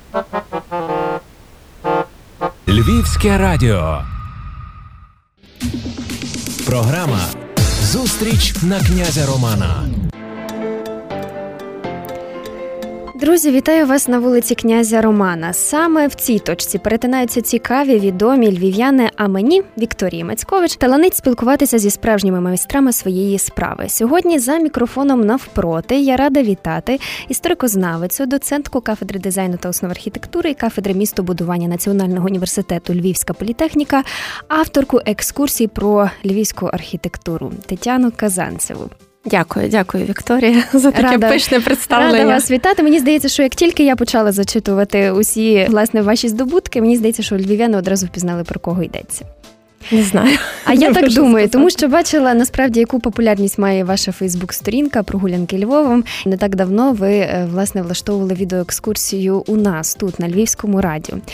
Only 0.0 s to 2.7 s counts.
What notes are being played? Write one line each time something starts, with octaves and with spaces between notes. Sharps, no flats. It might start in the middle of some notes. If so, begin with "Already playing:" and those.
G3 A3
F#3 G#3
E3 F#3
F3
E3
D#3 F3
D#3 F3
D#3 F3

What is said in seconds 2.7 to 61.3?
Львівське радіо. Програма Зустріч на князя Романа. Друзі, вітаю вас на вулиці князя Романа. Саме в цій точці перетинаються цікаві відомі львів'яни. А мені, Вікторії Мацькович, таланить спілкуватися зі справжніми майстрами своєї справи. Сьогодні за мікрофоном навпроти я рада вітати історикознавицю, доцентку кафедри дизайну та основ архітектури і кафедри містобудування Національного університету Львівська політехніка, авторку екскурсій про львівську архітектуру Тетяну Казанцеву. Дякую, дякую, Вікторія, за таке Рада, пишне представлення. Рада вас вітати. Мені здається, що як тільки я почала зачитувати усі власне ваші здобутки, мені здається, що львів'яни одразу впізнали про кого йдеться. Не знаю. А я так думаю, тому що бачила насправді, яку популярність має ваша Фейсбук-сторінка прогулянки Львовом. Не так давно ви е, власне влаштовували відеоекскурсію у нас тут на Львівському радіо.